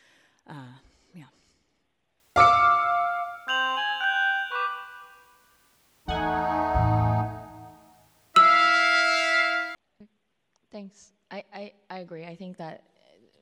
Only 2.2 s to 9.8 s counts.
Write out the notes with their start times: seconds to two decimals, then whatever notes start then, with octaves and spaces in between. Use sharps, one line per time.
2.36 F5 D6 E6 C#7
3.48 C4 G6 F7 F#7
3.77 G#5 F#7
4.01 G5 F#6 G6
4.52 B4 C#6 D6
6.08 E2 A3 D#4 F#5 G#5
6.74 E2 A2
8.36 E4 E5 F5 E6